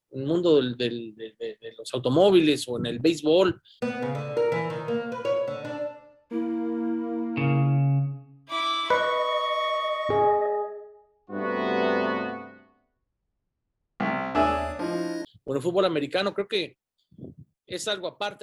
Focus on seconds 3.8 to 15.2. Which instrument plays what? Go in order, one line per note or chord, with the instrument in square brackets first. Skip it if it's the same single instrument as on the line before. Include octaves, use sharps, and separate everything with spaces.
[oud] B3
C#3
D3
A#4
E3
D#3
A#3
B4
C#5
D3
D4
[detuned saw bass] A#3 [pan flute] E4
[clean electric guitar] C#3
[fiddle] E4 D6
[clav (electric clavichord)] B4 [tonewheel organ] D#5 [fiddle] C#6
[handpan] G#4
[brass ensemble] G2 C3 A3 B3 F#4
[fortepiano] C2
[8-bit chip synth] D#2 C#5 [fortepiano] D4 G#4 E5
[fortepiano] F3 [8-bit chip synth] D4 E4 D#5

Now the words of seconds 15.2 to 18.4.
o en el fútbol americano. Creo que es algo aparte.